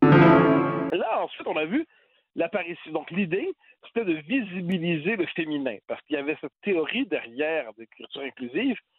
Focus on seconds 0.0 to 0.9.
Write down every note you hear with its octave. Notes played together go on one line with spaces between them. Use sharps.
D3
F3
E4
C#4